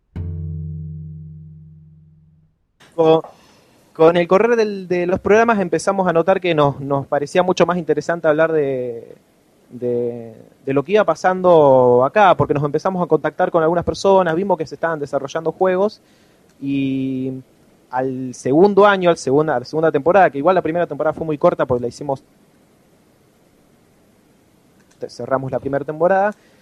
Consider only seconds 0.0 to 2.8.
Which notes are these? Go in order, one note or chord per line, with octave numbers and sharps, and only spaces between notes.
F2 D#3